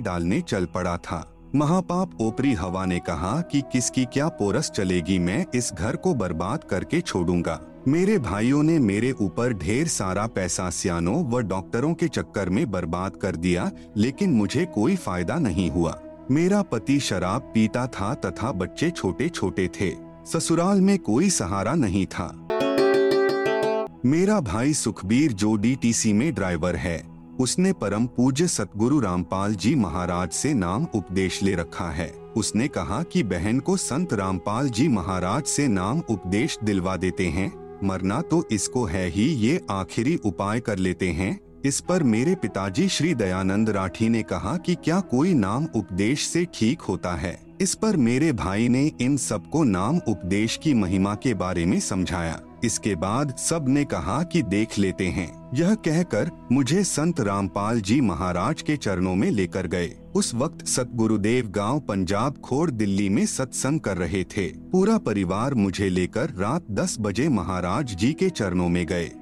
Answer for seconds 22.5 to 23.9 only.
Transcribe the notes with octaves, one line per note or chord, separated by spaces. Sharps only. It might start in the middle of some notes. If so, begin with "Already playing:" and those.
Already playing: A3 F#4
C#4
G4
G4
G4
G4
A3
A3